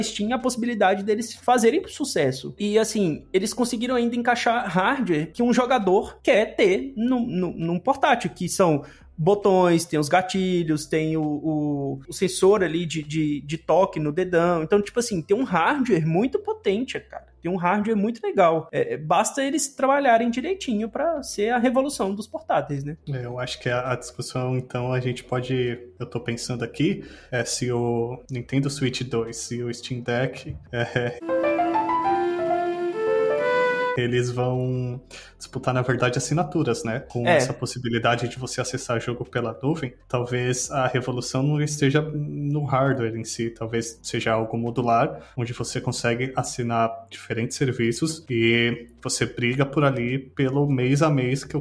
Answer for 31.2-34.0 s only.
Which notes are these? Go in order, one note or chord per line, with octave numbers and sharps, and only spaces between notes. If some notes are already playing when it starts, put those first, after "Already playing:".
Already playing: E4
C5
D5
F5
A5
B5
F4 G5
E5
F4 F5
A4
C5
C5
D5
B4